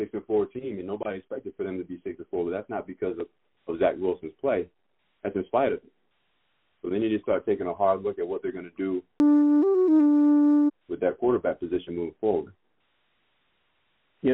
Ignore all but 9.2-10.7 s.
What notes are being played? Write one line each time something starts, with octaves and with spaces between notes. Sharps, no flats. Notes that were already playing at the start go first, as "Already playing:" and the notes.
Already playing: D4
G4
F#4
D#4
D4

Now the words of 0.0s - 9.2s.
six and four team, and nobody expected for them to be six and four, but that's not because of, of Zach Wilson's play. That's in spite of it. So they need to start taking a hard look at what they're going to do